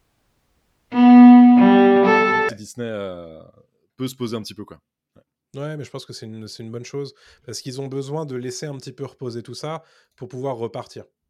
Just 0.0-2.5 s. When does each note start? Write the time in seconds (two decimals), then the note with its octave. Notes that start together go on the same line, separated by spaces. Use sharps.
0.93 B3
1.57 G3
2.06 A4